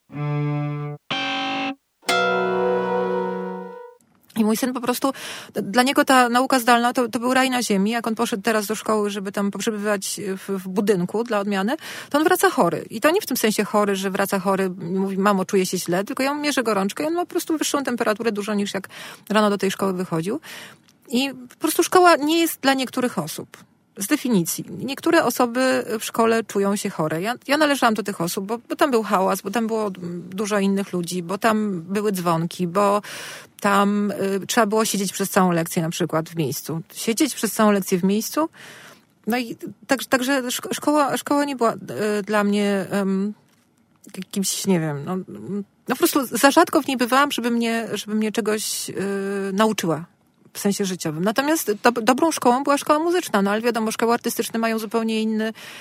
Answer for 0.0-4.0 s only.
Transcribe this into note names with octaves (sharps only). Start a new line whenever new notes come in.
D3
C#4 G5
B2 F#3 A#4 B4 E5 F5